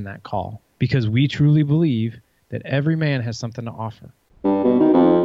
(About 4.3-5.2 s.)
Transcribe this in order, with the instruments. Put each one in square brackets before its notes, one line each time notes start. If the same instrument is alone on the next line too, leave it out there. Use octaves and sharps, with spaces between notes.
[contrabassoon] G2
B2
D#3
F2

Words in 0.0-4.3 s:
that call because we truly believe that every man has something to offer.